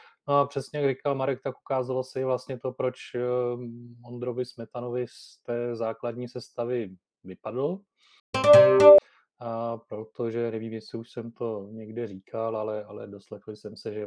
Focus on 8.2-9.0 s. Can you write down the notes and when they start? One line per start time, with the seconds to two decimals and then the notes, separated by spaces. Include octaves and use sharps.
8.34 C4
8.44 D4
8.53 C3 C4
8.80 D4